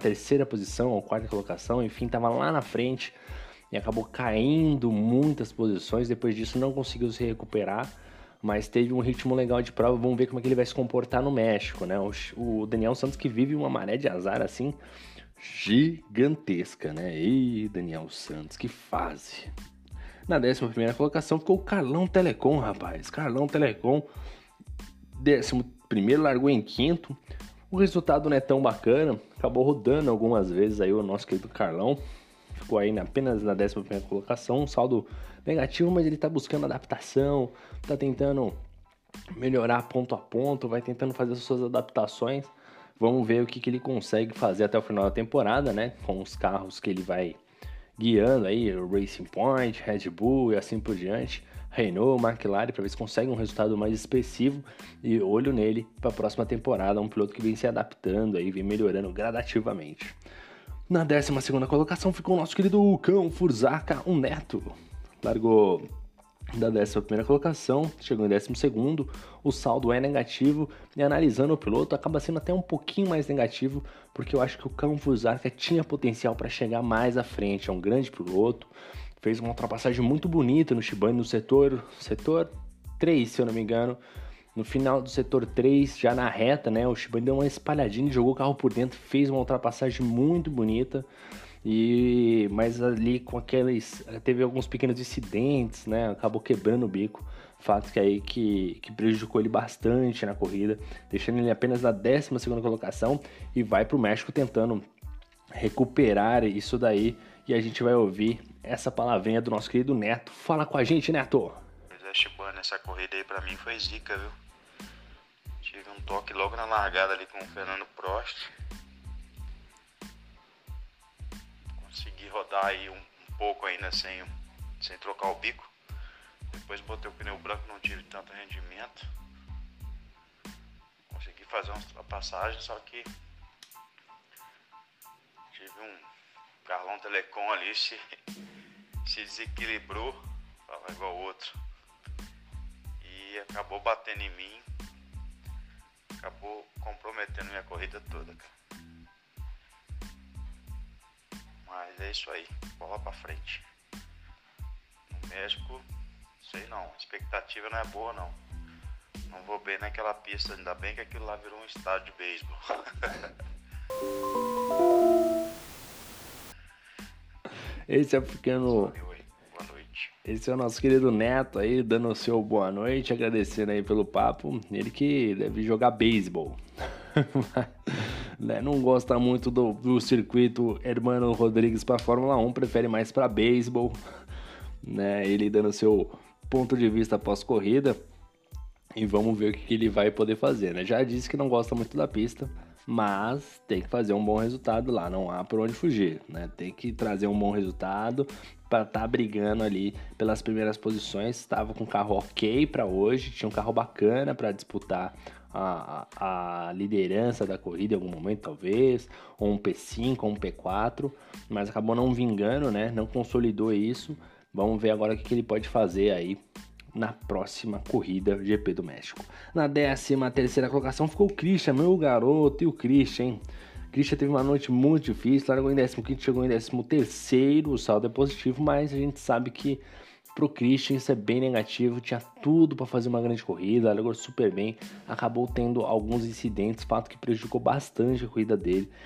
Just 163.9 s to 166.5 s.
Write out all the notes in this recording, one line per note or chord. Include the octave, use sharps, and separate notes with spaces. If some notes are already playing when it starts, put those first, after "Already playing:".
Already playing: C5 C6
D4 G4
C6
A#3 B4 B5
B4 B5
D4 G4 E5
F4 F5
D#5
A#3 E4 E5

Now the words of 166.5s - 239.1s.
Esse é o pequeno. Boa noite. Esse é o nosso querido Neto aí, dando o seu boa noite, agradecendo aí pelo papo. Ele que deve jogar beisebol. né? Não gosta muito do, do circuito Hermano Rodrigues para Fórmula 1, prefere mais para beisebol. Né? Ele dando seu ponto de vista pós-corrida. E vamos ver o que, que ele vai poder fazer, né? Já disse que não gosta muito da pista, mas tem que fazer um bom resultado lá, não há por onde fugir, né? Tem que trazer um bom resultado para estar tá brigando ali pelas primeiras posições. Estava com um carro ok para hoje, tinha um carro bacana para disputar a, a, liderança da corrida em algum momento, talvez, ou um P5 ou um P4, mas acabou não vingando, né? Não consolidou isso. Vamos ver agora o que, que ele pode fazer aí na próxima corrida GP do México. Na 13 terceira colocação ficou o Christian, meu garoto, e o Christian, hein? Christian teve uma noite muito difícil, largou em 15, chegou em 13, o saldo é positivo, mas a gente sabe que pro Christian isso é bem negativo, tinha tudo para fazer uma grande corrida, largou super bem, acabou tendo alguns incidentes, fato que prejudicou bastante a corrida dele,